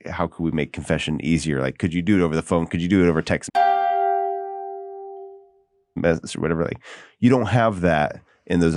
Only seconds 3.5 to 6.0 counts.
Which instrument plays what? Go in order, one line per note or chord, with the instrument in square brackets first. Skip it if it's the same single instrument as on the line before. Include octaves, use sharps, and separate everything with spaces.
[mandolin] G4 F5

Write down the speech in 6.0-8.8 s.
message or whatever? Like, you don't have that in those